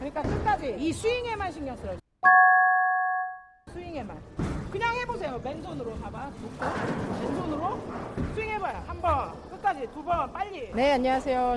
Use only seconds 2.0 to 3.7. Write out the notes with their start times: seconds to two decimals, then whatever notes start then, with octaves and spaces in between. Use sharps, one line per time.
2.23 F#5 C#6 G#6 A6